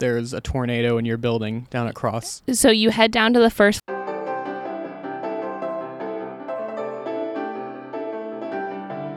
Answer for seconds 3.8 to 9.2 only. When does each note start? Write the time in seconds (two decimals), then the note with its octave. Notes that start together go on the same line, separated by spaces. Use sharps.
3.88 C2 G4 C5
4.07 E3 A4 D5
4.26 C3 G4 C5
4.45 C2 D4 G4
4.65 C2 E4
4.84 E3 E4
5.03 C3 D4 G4
5.23 C2 E4 A4
5.42 C2 G4 C5
5.62 E3 C5 E5
5.81 C3
6.00 C2 E4 A4
6.20 C3
6.39 D4
6.48 C5 E5
6.58 A3
6.68 E5
6.77 C3 A4 D5
6.97 C3
7.06 E4 A4
7.16 D4
7.35 A3 D4 G4
7.55 C3
7.74 C3
7.93 D4 E4 A4
8.12 A3
8.32 C3
8.41 E4
8.51 G2 D4 G4
8.71 G3 D4
8.90 D3 E4